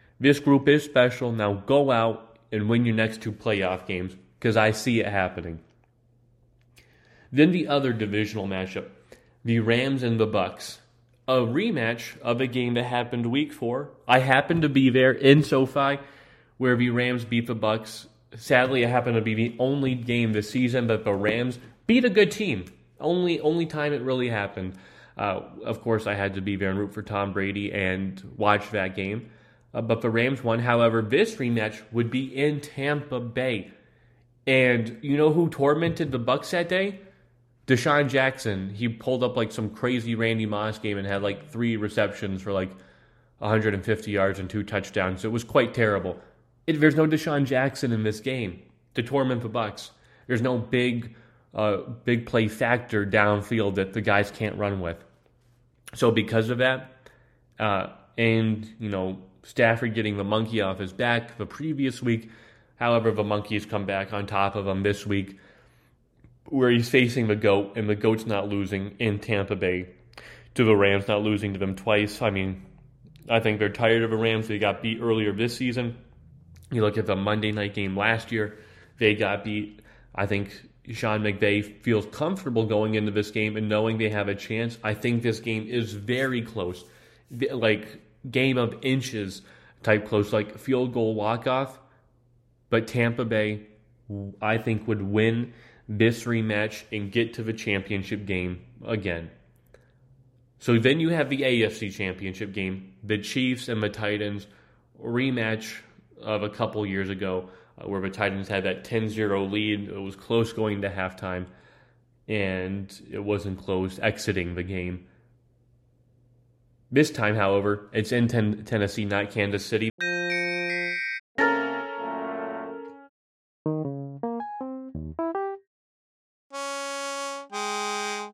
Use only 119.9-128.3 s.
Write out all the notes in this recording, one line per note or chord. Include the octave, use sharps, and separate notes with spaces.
F3 G6 A#6 D#7
C#7 D7
B6 C7
C3 A#3 C#4 A4 A#4 F6 A6 A#6
F#2 A#2 A3
D#3
C#3
A#3
G#5
C4
D#2
E4
G4
C#4
G#3 G5